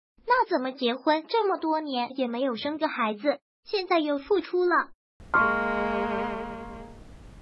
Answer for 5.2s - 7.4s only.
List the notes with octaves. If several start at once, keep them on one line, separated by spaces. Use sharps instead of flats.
G#3 A#3 C6 C#6 F6